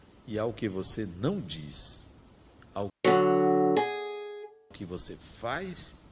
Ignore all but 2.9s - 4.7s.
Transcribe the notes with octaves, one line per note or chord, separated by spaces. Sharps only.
D3 F#3
G#4